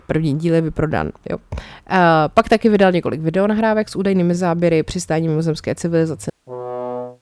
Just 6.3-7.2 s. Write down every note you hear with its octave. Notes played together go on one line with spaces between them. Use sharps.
B2